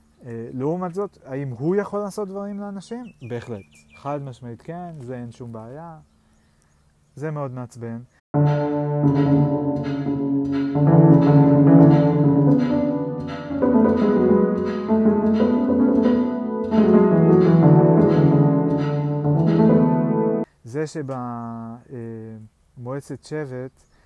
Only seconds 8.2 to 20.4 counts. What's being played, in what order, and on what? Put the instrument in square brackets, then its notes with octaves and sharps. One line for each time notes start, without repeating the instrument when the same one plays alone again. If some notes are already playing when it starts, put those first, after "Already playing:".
[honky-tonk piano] D3
C#3
D3
D3
C#3
C#3
D3
E3
D3
C#3
D3
C#3
D3
E3
C#3
D3
D3
C#3
D3
B3
C#4
D4
C#4
B3
A3
B3
G#3
F#3
G#3
A3
G#3
A3
B3
C#4
B3
C#4
B3
A3
B3
A3
G#3
F#3
G#3
E3
F#3
E3
D3
E3
G#3
E3
D3
C#3
D3
D3
E3
G#3
A3
B3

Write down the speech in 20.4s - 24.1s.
זה שבמועצת שבט,